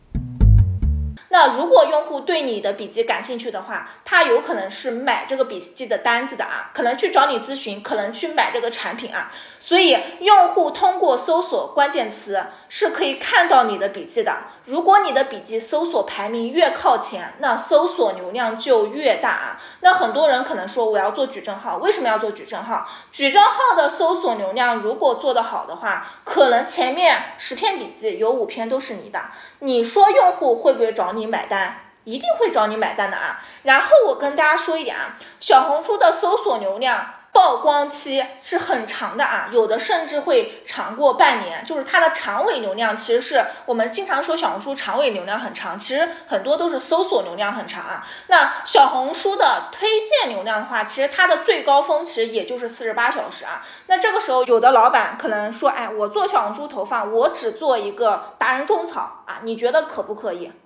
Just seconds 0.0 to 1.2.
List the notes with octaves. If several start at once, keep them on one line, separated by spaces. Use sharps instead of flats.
B2
G#1
F#2
D2